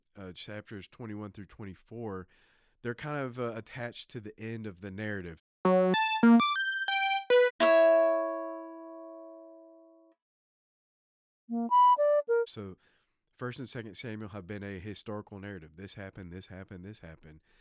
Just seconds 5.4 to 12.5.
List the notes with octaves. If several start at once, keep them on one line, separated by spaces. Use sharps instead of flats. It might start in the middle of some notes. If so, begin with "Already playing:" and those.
F#3
A5
A#3
D6
G6
G5
B4
E4 C#5 E5
A#3
B5
D5
A#4